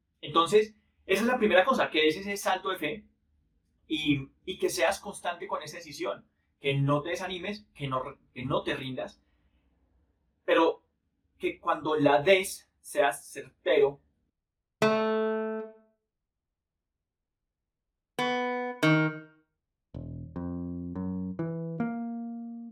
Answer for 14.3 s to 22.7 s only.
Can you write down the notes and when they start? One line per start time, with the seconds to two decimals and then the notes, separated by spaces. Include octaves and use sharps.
14.82 A3
18.19 B3
18.83 D#3
19.94 E1
20.36 F2
20.95 F#2
21.39 E3
21.80 A#3